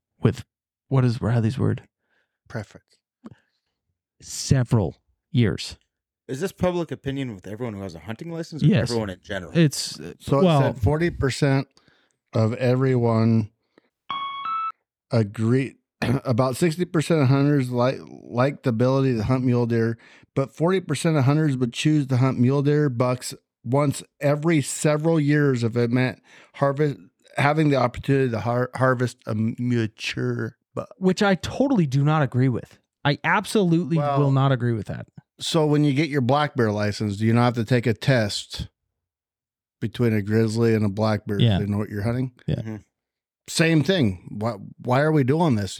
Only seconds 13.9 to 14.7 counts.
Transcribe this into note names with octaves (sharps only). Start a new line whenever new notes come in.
C#6
E6